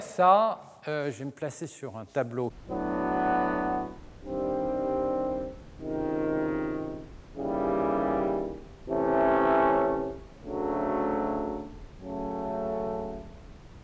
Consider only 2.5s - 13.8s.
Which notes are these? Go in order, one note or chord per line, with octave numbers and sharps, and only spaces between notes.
A2 F#3 B3 D4 F#4
G2 D#3 G3 C4
C#2 C3 D#3
D#2 C#3 E3 G3
C3 E3 A3 C#4
D2 C#3 F#3 A3
C#3 F#3 A3 C#4